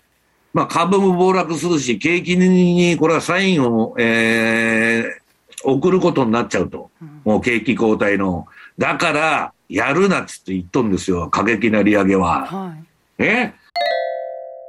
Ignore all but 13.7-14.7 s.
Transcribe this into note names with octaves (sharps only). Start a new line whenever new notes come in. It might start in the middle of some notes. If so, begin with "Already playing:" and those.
F5
D5
E5
C5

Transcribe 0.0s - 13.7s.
まあ株も暴落するし、景気にこれはサインを、えー、送ることになっちゃうと。うん、もう景気後退の。だから、やるなっつって言っとんですよ、過激な利上げは。はい、え？